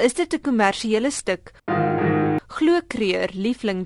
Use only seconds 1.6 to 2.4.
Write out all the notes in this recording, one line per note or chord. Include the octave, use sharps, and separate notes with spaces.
G#2 D#3 F4
G#2 D#3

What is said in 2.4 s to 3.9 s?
glo Kreer Liefling